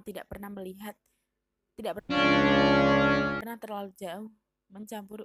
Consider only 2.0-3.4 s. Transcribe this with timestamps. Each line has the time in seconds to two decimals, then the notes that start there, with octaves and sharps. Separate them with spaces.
2.11 C#2 F3 C#4 D4